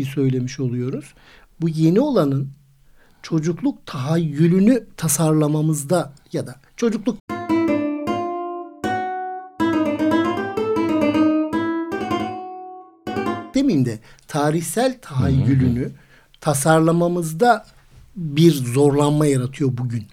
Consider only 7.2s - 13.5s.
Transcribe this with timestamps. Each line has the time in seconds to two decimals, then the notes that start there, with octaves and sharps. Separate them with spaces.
7.29 F4
7.49 E4
7.68 D4
8.07 F4
8.84 F#4
9.60 E4
9.73 D#4
9.85 D4
9.99 D#4
10.11 E4
10.25 F4
10.37 G4
10.57 A4
10.76 E4
10.89 D#4
11.01 D4
11.14 D#4
11.53 E4
11.92 G4
12.01 F#4
12.11 F4
12.20 F#4
13.07 F#4
13.16 G4
13.26 F4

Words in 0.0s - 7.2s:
söylemiş oluyoruz. Bu yeni olanın çocukluk tahayyülünü tasarlamamızda ya da çocukluk